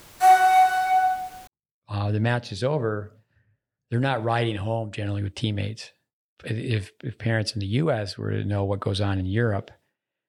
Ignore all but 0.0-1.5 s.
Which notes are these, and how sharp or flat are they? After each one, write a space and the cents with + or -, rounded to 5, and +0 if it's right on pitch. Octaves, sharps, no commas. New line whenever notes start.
F#5 +10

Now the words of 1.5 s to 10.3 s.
uh, the match is over, they're not riding home generally with teammates. If, if parents in the U.S. were to know what goes on in Europe,